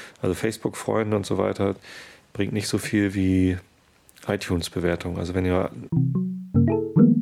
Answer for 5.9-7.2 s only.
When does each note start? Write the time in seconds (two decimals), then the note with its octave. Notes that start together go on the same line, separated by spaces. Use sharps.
5.92 C3 E3
6.15 F#3
6.54 G2 C#3 A#3
6.68 E4 G#4 A4
6.96 D#3 F3 G3 G#3 A#3 B3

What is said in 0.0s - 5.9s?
also Facebook-Freunden und so weiter bringt nicht so viel wie iTunes-Bewertungen. Also wenn ihr